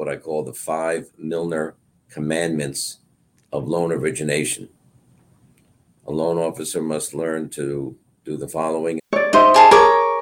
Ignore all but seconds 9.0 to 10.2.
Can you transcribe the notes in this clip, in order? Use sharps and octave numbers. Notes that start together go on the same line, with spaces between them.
C#5 D5
D#4 C5 D#5 E5
G4 G#4 A5
G#4 A#4 C#5 D6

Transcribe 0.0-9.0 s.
what I call the five Milner commandments of loan origination. A loan officer must learn to do the following